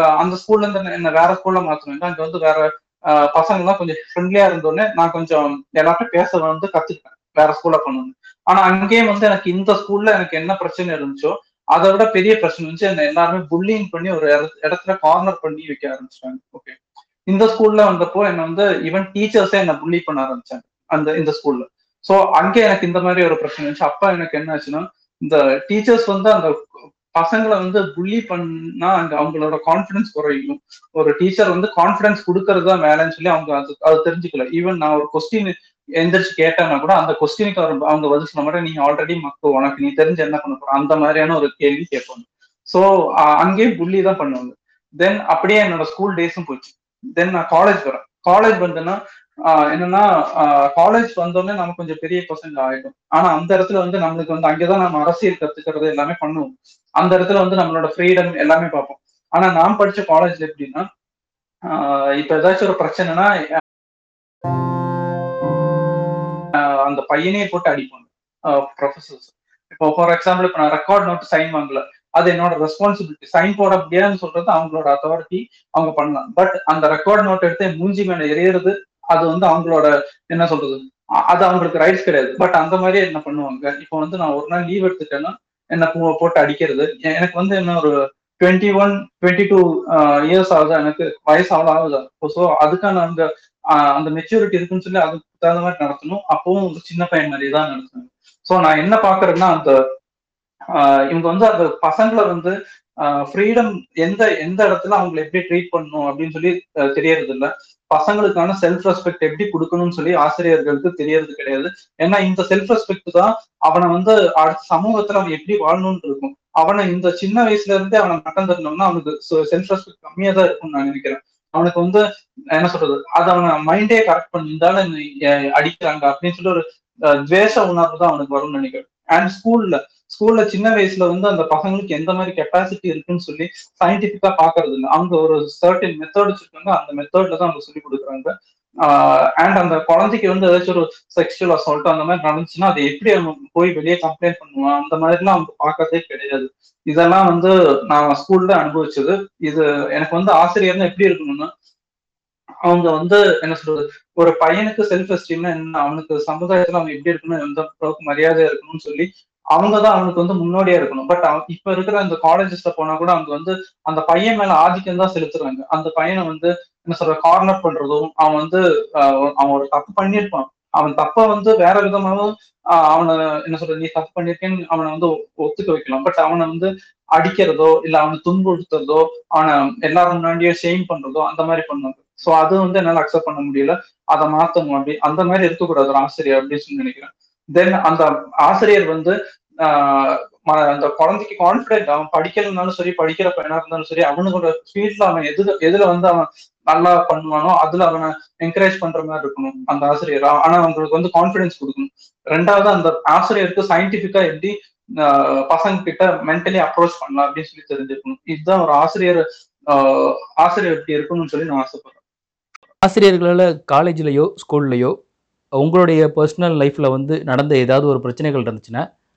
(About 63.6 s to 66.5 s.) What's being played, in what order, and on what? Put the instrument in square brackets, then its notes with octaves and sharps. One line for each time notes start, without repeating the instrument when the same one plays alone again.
[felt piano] C2 [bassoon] F3 [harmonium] C5
[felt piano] D#2 D3 B5 [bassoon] F3